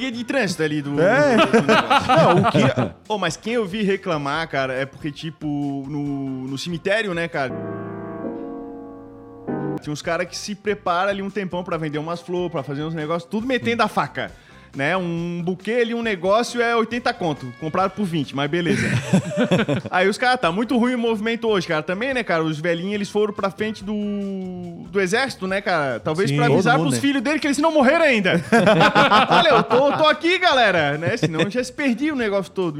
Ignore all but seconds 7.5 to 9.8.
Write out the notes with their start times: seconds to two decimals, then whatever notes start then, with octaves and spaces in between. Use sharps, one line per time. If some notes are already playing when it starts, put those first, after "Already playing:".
Already playing: A2 E3 G3 A#3 D#4
8.23 A#3 C#4 E4
9.47 D3 G3 B3 D#4